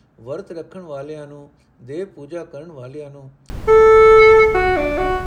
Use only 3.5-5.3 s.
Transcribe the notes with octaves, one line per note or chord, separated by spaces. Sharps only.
A4
F#4
D4
F#4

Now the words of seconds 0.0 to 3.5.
ਵਰਤ ਰੱਖਣ ਵਾਲਿਆਂ ਨੂੰ, ਦੇਵ ਪੂਜਾ ਕਰਨ ਵਾਲਿਆਂ ਨੂੰ,